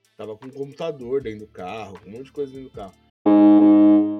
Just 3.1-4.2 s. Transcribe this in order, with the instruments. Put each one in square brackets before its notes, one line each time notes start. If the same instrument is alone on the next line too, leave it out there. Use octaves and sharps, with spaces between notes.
[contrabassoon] G#2
G#2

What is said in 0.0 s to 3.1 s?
Tava com um computador dentro do carro, com um monte de coisa dentro do carro.